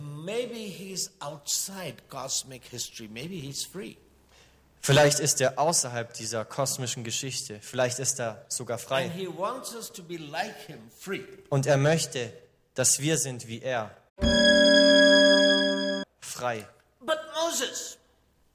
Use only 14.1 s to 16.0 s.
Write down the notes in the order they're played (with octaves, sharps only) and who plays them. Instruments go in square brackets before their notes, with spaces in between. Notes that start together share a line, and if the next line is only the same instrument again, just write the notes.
[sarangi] G3 [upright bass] A#3 C#4 [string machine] G#6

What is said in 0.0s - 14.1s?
Maybe he's outside cosmic history. Maybe he's free. Vielleicht ist er außerhalb dieser kosmischen Geschichte. Vielleicht ist er sogar And frei. he wants us to be like him, free. Und er möchte, dass wir sind wie er,